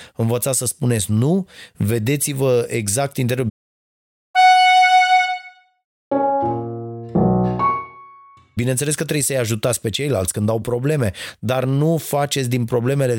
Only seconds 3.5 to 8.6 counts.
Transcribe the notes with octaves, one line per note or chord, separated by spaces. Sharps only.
F#5
C#4
A#2
B1
C#6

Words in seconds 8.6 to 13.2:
Bineînțeles că trebuie să-i ajutați pe ceilalți când au probleme, dar nu faceți din problemele